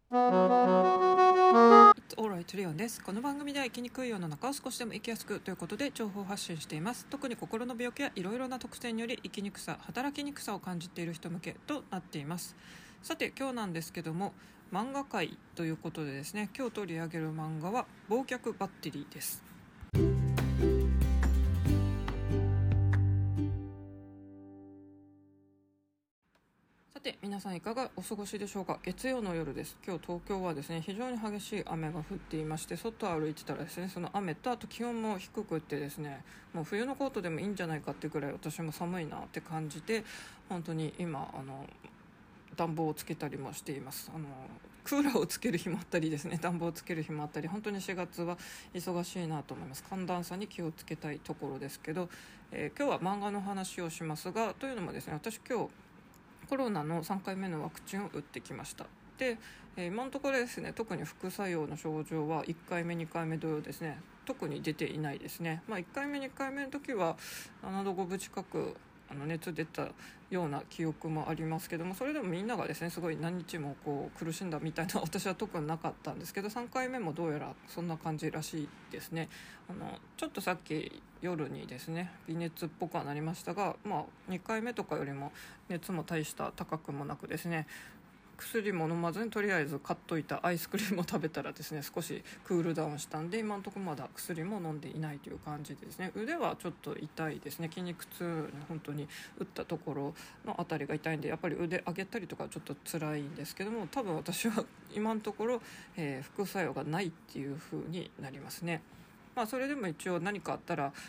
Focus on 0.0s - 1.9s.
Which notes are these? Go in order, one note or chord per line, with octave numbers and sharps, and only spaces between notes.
B3
F#3
B3
F#3
F#4
F#4
F#4
F#4
A#3
G#4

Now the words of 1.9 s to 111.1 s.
It's alright リオンです。この番組では生きにくい世の中を少しでも生きやすくということで情報発信しています。特に心の病気やいろいろな特性により生きにくさ働きにくさを感じている人向けとなっています。さて今日なんですけども漫画界ということでですね今日取り上げる漫画は忘却バッテリーです。皆さんいかがお過ごしでしょうか？月曜の夜です。今日東京はですね非常に激しい雨が降っていまして外を歩いてたらですねその雨とあと気温も低くってですねもう冬のコートでもいいんじゃないかってくらい私も寒いなって感じて本当に今あの暖房をつけたりもしています。あの クーラーをつける日もあったりですね暖房をつける日もあったり本当に4月は 忙しいなと思います。寒暖差に気をつけたいところですけど、えー、今日は漫画の話をしますがというのもですね私今日 コロナの3回目のワクチンを打ってきました。で、えー、今のところですね特に副作用の症状は1回目2回目同様ですね。特に出ていないですね、まあ、1回目2回目の時は 7度5分近く あの熱出た ような記憶もありますけどもそれでもみんながですねすごい何日もこう苦しんだみたいな 私は特になかったんですけど3回目もどうやらそんな感じらしいですね。あのちょっとさっき夜にですね微熱っぽくはなりましたが、まあ、2回目とかよりも 熱も大した高くもなくですね薬も飲まずにとりあえず買っといたアイスクリームを食べたらですね 少しクールダウンしたんで今のところまだ薬も飲んでいないという感じですね腕はちょっと痛いですね筋肉痛本当に打ったところの辺りが痛いんでやっぱり腕上げたりとかちょっと辛いんですけども多分私は今のところ、えー、副作用がないっていう風になりますね。まあ、それでも一応何かあったら